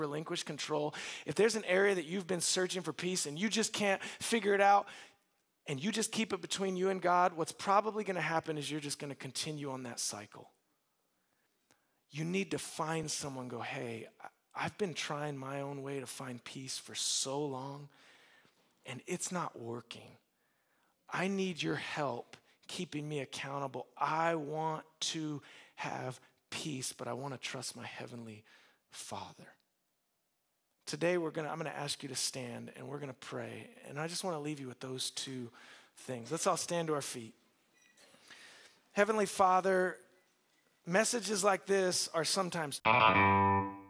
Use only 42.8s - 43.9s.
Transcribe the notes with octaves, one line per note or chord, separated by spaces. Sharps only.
A2
B2
A2
F#2
G2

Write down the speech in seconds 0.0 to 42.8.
relinquish control, if there's an area that you've been searching for peace and you just can't figure it out, and you just keep it between you and God, what's probably going to happen is you're just going to continue on that cycle. You need to find someone, go, hey, I've been trying my own way to find peace for so long, and it's not working. I need your help keeping me accountable. I want to have peace, but I want to trust my heavenly Father. Today we're gonna I'm gonna ask you to stand and we're gonna pray. And I just want to leave you with those two things. Let's all stand to our feet. Heavenly Father, messages like this are sometimes